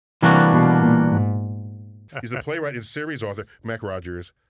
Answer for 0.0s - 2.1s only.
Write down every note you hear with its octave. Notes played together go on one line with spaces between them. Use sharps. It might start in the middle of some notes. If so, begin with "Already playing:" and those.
C3 E3 G3 A#3 D4 F#4
B2
A#2
G#2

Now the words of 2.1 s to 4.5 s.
He's the playwright and series author, Mac Rogers.